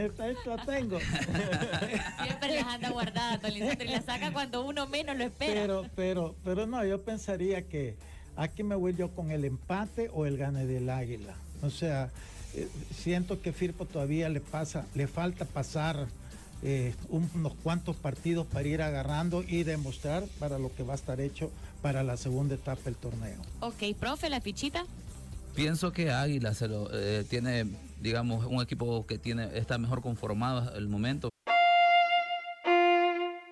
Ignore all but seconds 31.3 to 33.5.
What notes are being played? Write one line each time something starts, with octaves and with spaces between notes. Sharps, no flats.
F5
F4